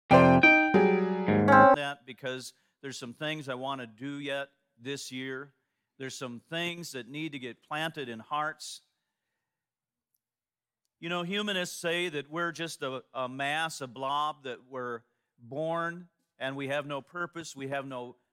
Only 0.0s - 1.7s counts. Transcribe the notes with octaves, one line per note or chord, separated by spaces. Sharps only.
F2 C3 C5 D5 G5
D#4 G5
F#3 G3 G#4
D#2 G#2
C4 C#4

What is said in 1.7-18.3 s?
that because there's some things I want to do yet this year. There's some things that need to get planted in hearts. You know, humanists say that we're just a, a mass, a blob, that we're born and we have no purpose, we have no